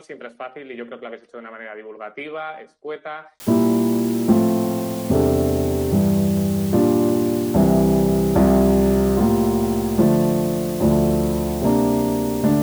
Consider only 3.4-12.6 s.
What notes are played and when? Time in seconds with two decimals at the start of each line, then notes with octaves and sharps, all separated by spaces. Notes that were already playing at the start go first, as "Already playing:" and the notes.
3.47 A#2 G3 A#3 E4
4.28 A2 F3 A3 C4 F4
5.10 E2 C3 G3 D4 A4
5.91 G2 E3 G3
6.73 A#2 G3 D4 F4
7.54 C2 C3 E3
8.35 C2 C3 F3
9.17 A2 G3 A#3 F4
9.98 D3 F3 A3
10.80 D2 D3 F3 A3
11.61 C3 G3 A#3 D4
12.44 D3 A3 D4